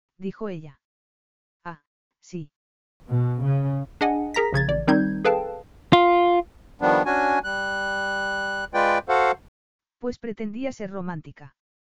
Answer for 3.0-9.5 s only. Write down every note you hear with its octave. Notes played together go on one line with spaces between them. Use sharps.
B2
C#3
D4 G#4 D#5 F#5 G#5
G#4 A#4 A#5 A#6 B6
A#1 C#3 G#6 A6
A1 D5
D#3 G3 C4 D#4 G6 G#6
G#4 A4 B4 F5 G5 A5
F4
D#3 F3 G3 B3 D4
C#4 D4 F#4 G#5
G3 F#6
G#3 F4 B4 D5 G5
F#4 A4 C5 F5 F#5